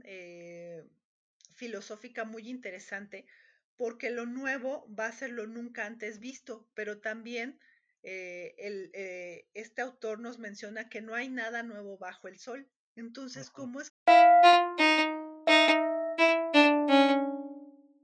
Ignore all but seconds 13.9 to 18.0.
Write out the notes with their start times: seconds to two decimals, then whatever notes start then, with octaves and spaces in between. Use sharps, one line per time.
14.08 E4 F5
14.43 F4
14.78 D#4
15.47 D#4 E5
16.18 E4
16.54 D4
16.89 C#4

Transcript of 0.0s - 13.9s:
eh, filosófica muy interesante porque lo nuevo va a ser lo nunca antes visto, pero también eh, el, este autor nos menciona que no hay nada nuevo bajo el sol. Entonces, ¿cómo es